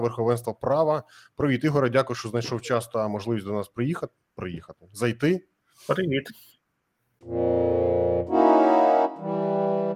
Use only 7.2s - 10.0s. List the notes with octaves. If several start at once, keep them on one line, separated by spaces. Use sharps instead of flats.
F2 A#2
A#3 C#4 D#4 E4 F#4
E3 G3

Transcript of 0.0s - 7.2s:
верховенства права. Привіт, Ігоре. Дякую, що знайшов час та можливість до нас приїхати. Приїхати, зайти. Привіт.